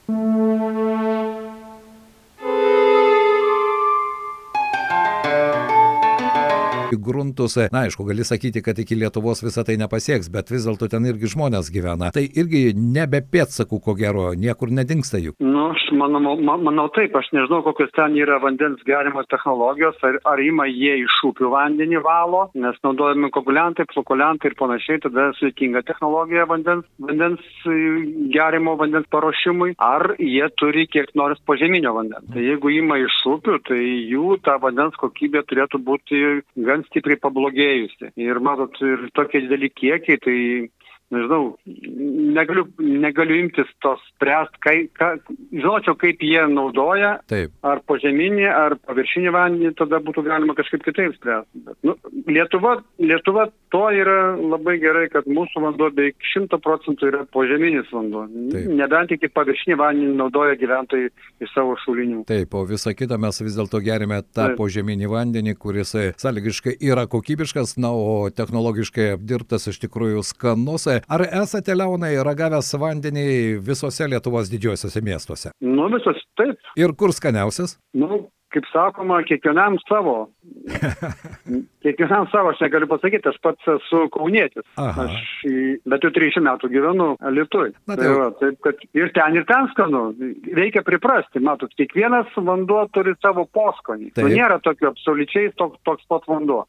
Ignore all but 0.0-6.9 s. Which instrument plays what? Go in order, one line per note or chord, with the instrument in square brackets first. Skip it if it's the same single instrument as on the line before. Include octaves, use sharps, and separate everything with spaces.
[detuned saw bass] A3
[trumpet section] C4 B4 [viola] G#4 A4
[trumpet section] C6 D6
[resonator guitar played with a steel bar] G#5
G5
F3
G#3
D3
B2
A4
A3
B3
D3
G#3
B2